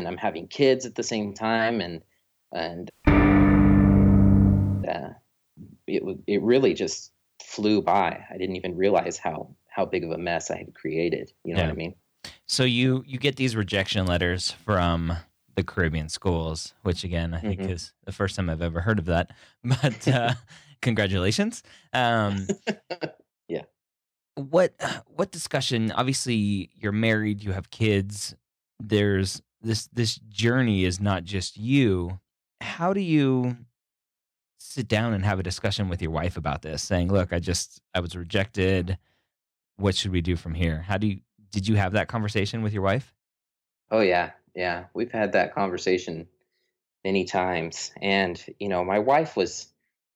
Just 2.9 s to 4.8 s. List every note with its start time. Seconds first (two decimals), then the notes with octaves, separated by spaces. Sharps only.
3.07 G1 C2 F2 D4